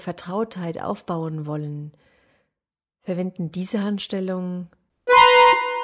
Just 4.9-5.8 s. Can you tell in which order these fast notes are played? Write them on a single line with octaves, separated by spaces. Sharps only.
B4 C6 A#5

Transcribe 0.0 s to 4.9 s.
Vertrautheit aufbauen wollen, verwenden diese Handstellung